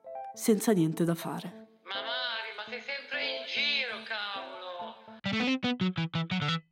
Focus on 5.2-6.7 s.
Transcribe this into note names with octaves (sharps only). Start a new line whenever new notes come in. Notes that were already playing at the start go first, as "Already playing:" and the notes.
G3
A3
B3
C4
B3
F#3
E3
E3
F#3
D3
E3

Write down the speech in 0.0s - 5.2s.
senza niente da fare. Ma Mari, ma sei sempre in giro, cavolo!